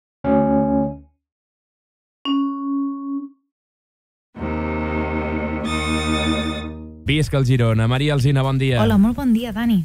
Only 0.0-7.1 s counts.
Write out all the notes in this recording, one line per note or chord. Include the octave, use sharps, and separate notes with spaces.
D2 C#4
C#4
D#2 C3
D#2 D#6 A6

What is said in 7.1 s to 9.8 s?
Visca el Girona. Maria Alzina, bon dia. Hola, molt bon dia, Dani.